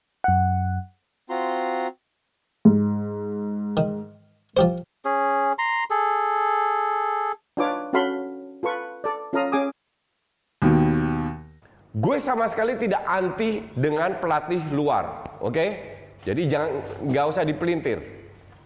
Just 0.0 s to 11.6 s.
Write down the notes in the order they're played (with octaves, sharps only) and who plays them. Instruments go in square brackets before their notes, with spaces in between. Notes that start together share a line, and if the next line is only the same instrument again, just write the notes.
[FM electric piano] F#2 F#5
[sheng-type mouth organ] C4 F4 F#4 A#5 C6
[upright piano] G#2
[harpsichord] D#3
F3 G4 C5
[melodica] C#4 G#4
A#5 C6
G#4 A4
[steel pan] D4 D#4 F4 B4 C#5 D6
C#4 F#4 A4 F5 B5 C6
F4 A4 B4 C#6
A4 D5
C#4 F4 A4 F5 A#5 D#6
C#4 G#4 G#5 D6 D#6
[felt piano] D#2 B2 D#3